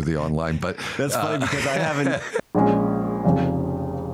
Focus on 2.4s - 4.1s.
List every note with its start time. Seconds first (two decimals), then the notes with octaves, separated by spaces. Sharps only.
2.55 A#1 A#2 F3 G#3 C#4
3.24 F1 F2 C#3